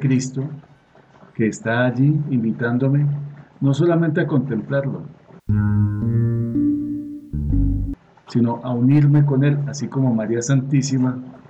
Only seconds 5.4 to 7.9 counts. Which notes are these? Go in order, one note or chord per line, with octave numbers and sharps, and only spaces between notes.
G#2
A#2
D4
D2
G1 C#4